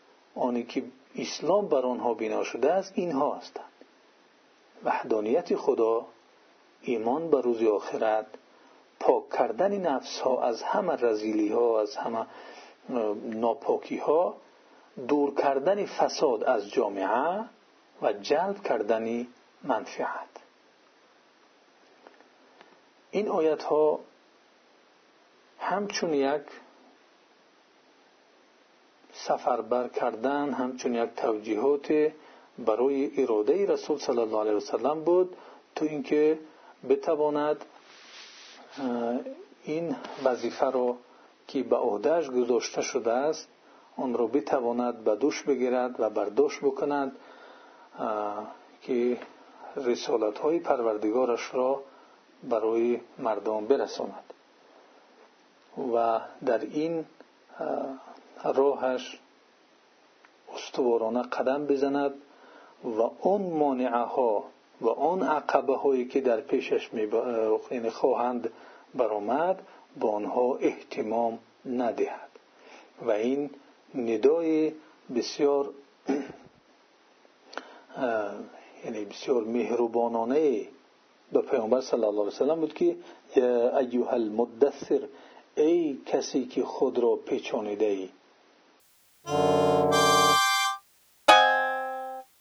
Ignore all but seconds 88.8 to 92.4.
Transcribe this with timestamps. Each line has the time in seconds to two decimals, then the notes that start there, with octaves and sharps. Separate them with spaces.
89.27 F#2 D3 F4
89.92 G5 C6 D6
91.28 C4 D#5 F#5 G#5